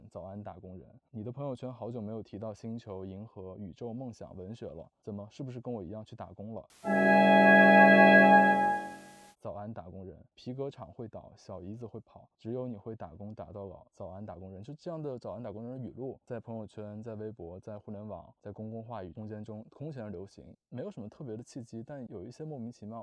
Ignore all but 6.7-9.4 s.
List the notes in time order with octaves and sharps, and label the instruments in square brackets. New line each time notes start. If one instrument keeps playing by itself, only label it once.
[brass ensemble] F#1 G3 F#4 E5 G#5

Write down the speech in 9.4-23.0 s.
早安，打工人！皮革厂会倒，小姨子会跑，只有你会打工打到老。早安，打工人！就这样的早安打工人语录，在朋友圈、在微博、在互联网、在公共话语空间中空前流行，没有什么特别的契机，但有一些莫名其妙。